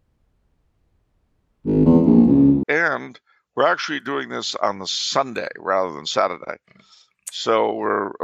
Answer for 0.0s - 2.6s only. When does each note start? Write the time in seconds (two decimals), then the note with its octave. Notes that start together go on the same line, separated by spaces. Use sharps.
1.66 G#1
1.85 E2
2.05 A#1
2.26 C#2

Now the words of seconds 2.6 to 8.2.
and we're actually doing this on the Sunday rather than Saturday. So we're a